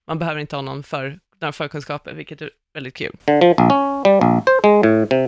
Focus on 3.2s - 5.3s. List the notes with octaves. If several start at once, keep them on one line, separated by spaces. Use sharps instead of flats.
D3
F3
A#1
C#4
G3
A#1
C5
G#3
A2
C3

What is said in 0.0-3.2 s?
Man behöver inte ha någon för, några förkunskaper, vilket är väldigt kul.